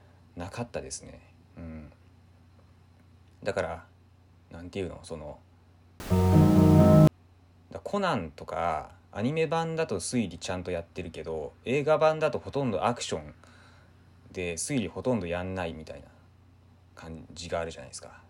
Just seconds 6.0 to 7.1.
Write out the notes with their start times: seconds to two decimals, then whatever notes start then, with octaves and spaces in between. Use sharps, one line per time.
6.10 F#2
6.32 D#3 G#3 C4 D#4
6.55 F#2
6.77 D#3 G#3 C4 D#4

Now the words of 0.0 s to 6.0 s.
なかったですね。うん、だからなんていうのその